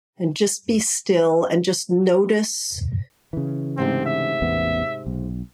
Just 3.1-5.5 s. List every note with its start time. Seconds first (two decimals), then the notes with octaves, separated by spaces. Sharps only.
3.33 C#3 E3
3.77 G#2 C3 A3 C4
4.06 E5
4.42 A1 E2 B3
5.06 B1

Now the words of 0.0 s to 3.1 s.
and just be still and just notice